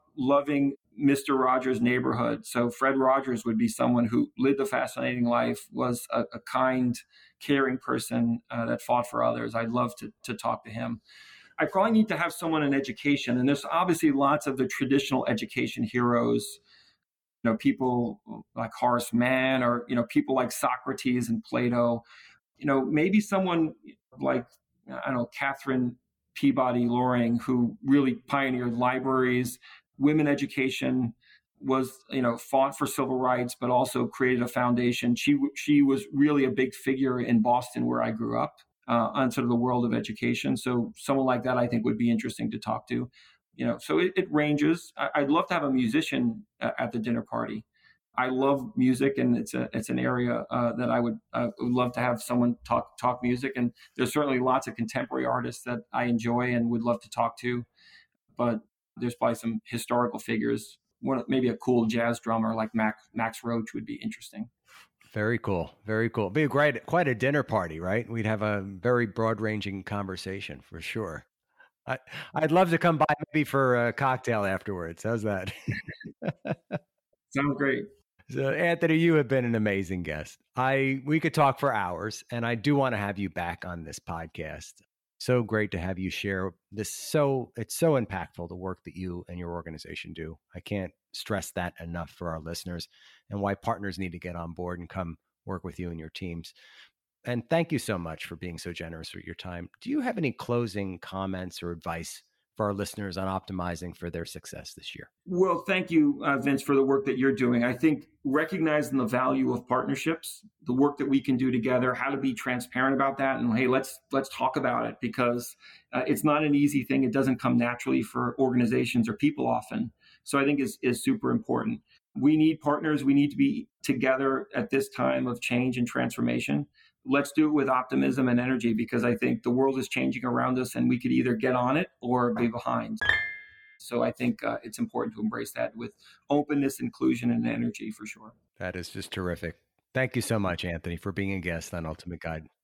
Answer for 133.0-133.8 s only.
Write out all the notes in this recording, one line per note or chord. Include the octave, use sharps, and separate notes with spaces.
G#6 A6 C7 G7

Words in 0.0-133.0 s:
loving Mr. Rogers' neighborhood. So Fred Rogers would be someone who lived a fascinating life, was a, a kind, caring person uh, that fought for others. I'd love to, to talk to him. I probably need to have someone in education, and there's obviously lots of the traditional education heroes. You know, people like Horace Mann, or you know, people like Socrates and Plato. You know, maybe someone like I don't know Catherine Peabody Loring, who really pioneered libraries, women education was you know fought for civil rights but also created a foundation. She she was really a big figure in Boston where I grew up uh, on sort of the world of education. So someone like that I think would be interesting to talk to. You know so it, it ranges. I, would love to have a musician uh, at the dinner party I love music, and it's a it's an area uh, that I would uh, would love to have someone talk talk music. And there's certainly lots of contemporary artists that I enjoy and would love to talk to, but there's probably some historical figures. One maybe a cool jazz drummer like Max Max Roach would be interesting. Very cool. Very cool. Be a great, quite a dinner party, right? We'd have a very broad ranging conversation for sure. I, I'd love to come by maybe for a cocktail afterwards. How's that? Sounds great. So, Anthony, you have been an amazing guest. I we could talk for hours, and I do want to have you back on this podcast. So great to have you share this. So it's so impactful the work that you and your organization do. I can't stress that enough for our listeners, and why partners need to get on board and come work with you and your teams. And thank you so much for being so generous with your time. Do you have any closing comments or advice for our listeners on optimizing for their success this year? Well, thank you, uh, Vince, for the work that you're doing. I think recognizing the value of partnerships, the work that we can do together, how to be transparent about that, and hey, let's let's talk about it because uh, it's not an easy thing. It doesn't come naturally for organizations or people often. So I think is is super important. We need partners. We need to be together at this time of change and transformation let's do it with optimism and energy because I think the world is changing around us and we could either get on it or be behind.